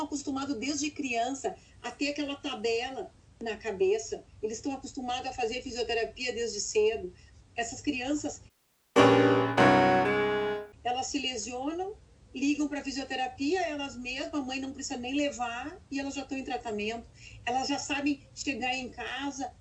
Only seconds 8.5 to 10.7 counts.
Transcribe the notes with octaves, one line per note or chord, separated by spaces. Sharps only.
A#1 G2 C#4 D4
C2 G2 F#3
G#3